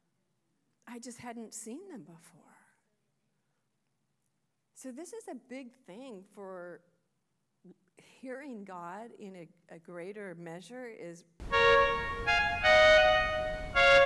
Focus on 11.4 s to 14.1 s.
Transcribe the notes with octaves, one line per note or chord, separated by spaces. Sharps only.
A#4 C#5
F5 G#5
D#5 F#5
C#5 F5